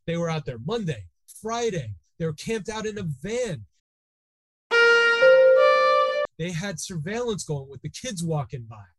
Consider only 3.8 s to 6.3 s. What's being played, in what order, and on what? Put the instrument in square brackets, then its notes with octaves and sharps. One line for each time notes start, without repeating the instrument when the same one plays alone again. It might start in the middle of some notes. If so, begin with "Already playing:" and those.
[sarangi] A#4
[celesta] C5
[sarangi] D5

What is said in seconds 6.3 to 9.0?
They had surveillance going with the kids walking by.